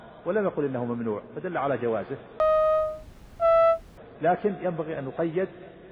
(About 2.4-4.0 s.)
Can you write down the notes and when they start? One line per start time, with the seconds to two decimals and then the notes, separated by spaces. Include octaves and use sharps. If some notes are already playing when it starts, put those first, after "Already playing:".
Already playing: D#5
3.41 E5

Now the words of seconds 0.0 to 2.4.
ولم يقل إنه ممنوع فدل على جوازه.